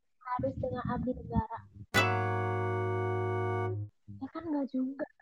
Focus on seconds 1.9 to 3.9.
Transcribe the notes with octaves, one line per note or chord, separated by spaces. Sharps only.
G#2 F#3 A#3 B3 B4 E5 F#5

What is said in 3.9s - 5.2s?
Ya kan nggak juga.